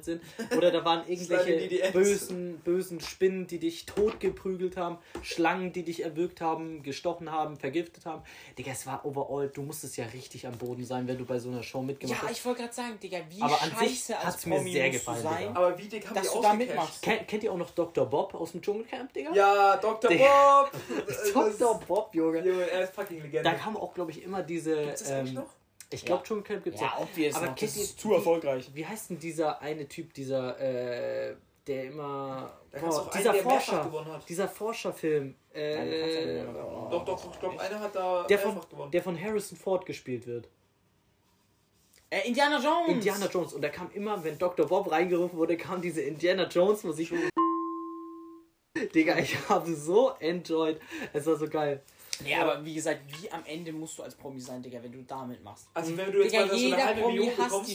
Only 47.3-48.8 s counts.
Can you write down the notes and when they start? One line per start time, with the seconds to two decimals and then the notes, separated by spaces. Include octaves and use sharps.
47.37 E4 C6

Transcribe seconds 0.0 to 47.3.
sind, oder da waren irgendwelche die die Ends. bösen, bösen Spinnen, die dich totgeprügelt haben, Schlangen, die dich erwürgt haben, gestochen haben, vergiftet haben. Digga, es war overall, du musstest ja richtig am Boden sein, wenn du bei so einer Show mitgemacht Ja, hast. ich wollte gerade sagen, Digga, wie Aber an sich scheiße hat's mir sehr gefallen, sein, Digga. Aber wie dick haben dass die du da mitmachst. Kennt, kennt ihr auch noch Dr. Bob aus dem Dschungelcamp, Digga? Ja, Dr. Digga. Bob! Dr. Bob, Junge. Junge, er ist fucking Legende. Da kam auch, glaube ich, immer diese. Gibt's das eigentlich ähm, noch? Ich glaube, Ja. Dschungelcamp gibt's Ja, auch. obvious. Aber noch. kennt das ihr- ist zu erfolgreich. Wie heißt denn dieser eine Typ, dieser, äh, der immer. Boah, auch dieser einen, der Forscher. gewonnen hat. Dieser Forscherfilm. Äh, Doch, doch, ich glaube, einer hat da der, von, gewonnen. der von Harrison Ford gespielt wird. Äh, Indiana Jones! Indiana Jones. Und da kam immer, wenn Dr. Bob reingerufen wurde, kam diese Indiana Jones Musik.